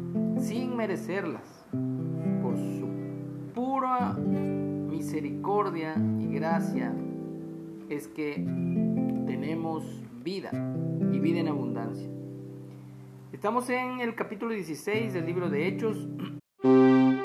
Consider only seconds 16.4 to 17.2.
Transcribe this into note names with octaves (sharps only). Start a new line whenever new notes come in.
C3 G4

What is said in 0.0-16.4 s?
sin merecerlas, por su pura misericordia y gracia es que tenemos vida y vida en abundancia. Estamos en el capítulo 16 del libro de Hechos.